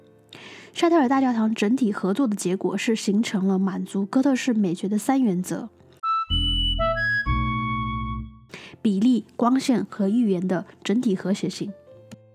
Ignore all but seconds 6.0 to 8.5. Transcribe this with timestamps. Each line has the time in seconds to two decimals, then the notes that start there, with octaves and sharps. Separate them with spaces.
6.03 E6
6.30 E1 F#7
6.79 A#2 E5
6.96 G#6
7.26 B1 A2 C#6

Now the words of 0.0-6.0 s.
沙特尔大教堂整体合作的结果是形成了满足哥特式美学的三原则：